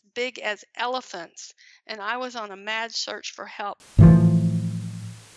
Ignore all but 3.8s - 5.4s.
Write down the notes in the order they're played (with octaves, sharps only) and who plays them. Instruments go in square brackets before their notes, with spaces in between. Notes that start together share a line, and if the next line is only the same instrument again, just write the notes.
[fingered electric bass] A2 E3 F3